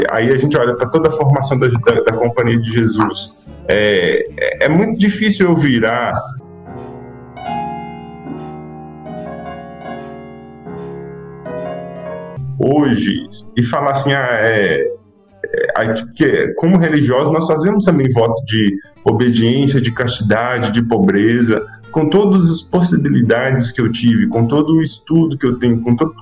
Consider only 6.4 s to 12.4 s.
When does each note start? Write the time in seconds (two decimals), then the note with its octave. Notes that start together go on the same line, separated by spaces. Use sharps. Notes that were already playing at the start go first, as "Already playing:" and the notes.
Already playing: F#2 C#3 F3 G#4
6.66 C#2 B2 F#3
7.37 F#5
7.45 D#2 C#3 F3 F5 G#5
8.25 D#2 D#3 F#3
9.05 D#2 C#3 F3 D#5 F#5
9.26 C#5 F5
9.39 F#5
9.45 C#5 F5
9.81 F#5
9.85 D#2 C#3 F#3 C#5 F5
10.65 C#2 C#3 F3
11.45 F2 C#3 F#3 B4 D#5
11.59 D#5
11.65 C#5 F5
11.95 D#5
12.05 A#4 C#5